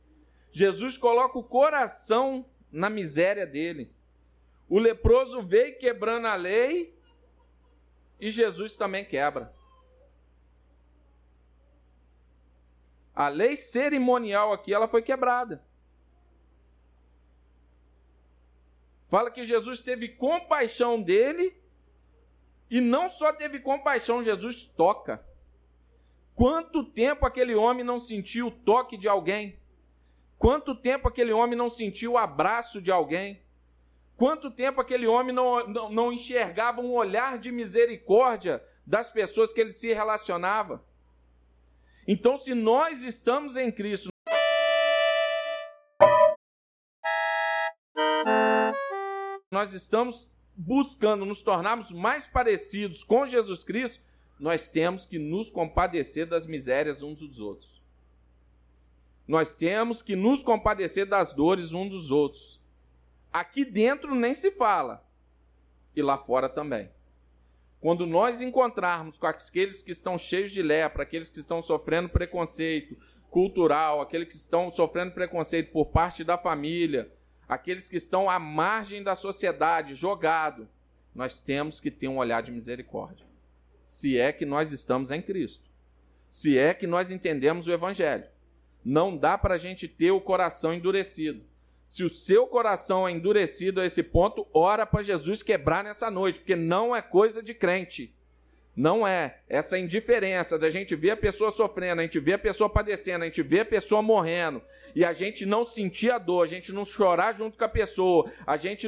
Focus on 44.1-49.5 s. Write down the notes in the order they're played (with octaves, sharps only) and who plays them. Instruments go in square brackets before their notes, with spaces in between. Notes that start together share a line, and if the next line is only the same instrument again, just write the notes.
[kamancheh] D5 E5
[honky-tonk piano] D5 D#5 B5
[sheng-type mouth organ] E5 G#5 A#5
D#4 A#4 B5 G6
A3 C4 A5 F6
C#5
G4